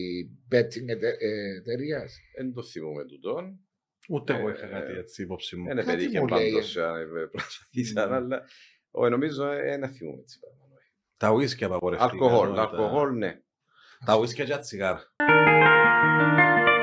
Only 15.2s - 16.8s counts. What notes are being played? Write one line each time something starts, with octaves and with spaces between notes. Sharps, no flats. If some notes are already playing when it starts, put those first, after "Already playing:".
Already playing: D4
D#3 A#4
A#3 G#4
C5
F4 A#4
A#3
D#3
D4
F4
A#3
D5